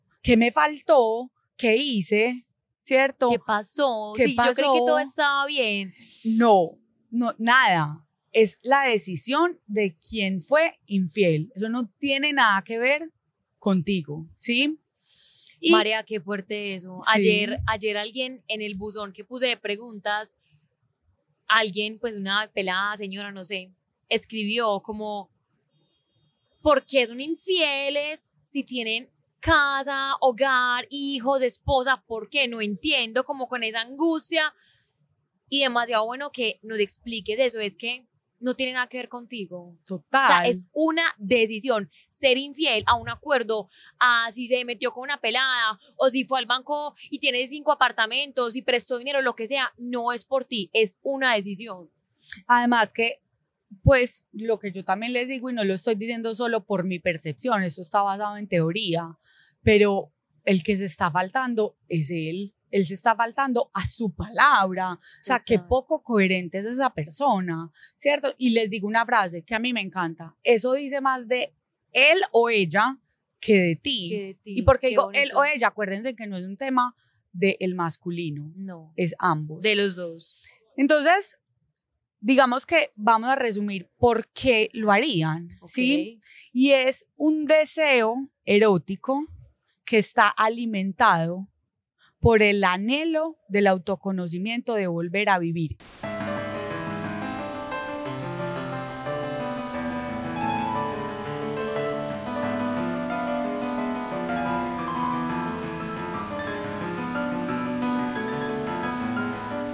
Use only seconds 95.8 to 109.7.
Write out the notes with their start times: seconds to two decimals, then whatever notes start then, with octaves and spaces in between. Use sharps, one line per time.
96.03 G#2 E5
96.20 G#2
96.27 D5
96.36 G#2 E5
96.54 G#3
96.70 E3
96.87 G#2
97.04 G#2
97.22 C4
97.39 D4
97.55 D4
97.72 D4 C5
97.88 D4
98.05 C3
98.22 F3
98.39 F3 D5
98.56 C3
98.72 C4
98.90 C4
99.06 D3 D5
99.23 C4
99.40 B3
99.57 B3
99.74 E2 D5
99.90 B3
100.08 A2
100.24 E3
100.36 G#5
100.41 A2 A5
100.49 G#5
100.58 A2 A5
100.67 B5
100.74 D3 D5
100.92 G#3
101.08 G#3
101.25 D3
101.42 A3
101.57 A3 C5
101.67 D5
101.75 D3 E5
101.92 A3
102.10 G#2
102.26 B3
102.36 D5
102.43 G#2 E5
102.59 B3
102.77 F3
102.94 D4
103.10 B3 F5
103.27 D4
103.44 G#3
103.62 B3
103.78 G#3 E5
103.95 B3
104.11 F3 D5
104.28 E2 F5
104.36 G#5
104.45 F3 B5
104.62 F3
104.78 E3 D6
104.88 C6
104.95 B3 B5
105.03 C6
105.12 E3 D6
105.29 F2
105.46 A3
105.63 E3
105.80 A3 E6
105.96 F2
106.14 G#2 D6
106.30 D4
106.39 A6
106.47 G#3 G#6
106.64 G#2
106.81 F3
106.98 B3
107.15 D4 F6
107.31 F3
107.48 B2 E6
107.65 D4
107.82 B3
107.99 B2
108.15 A3 G#6
108.28 D3 A6
108.41 G#6
108.49 A3
108.67 F2
108.83 B3 G#6
109.00 A2
109.16 G#3 F6
109.33 B3
109.51 D4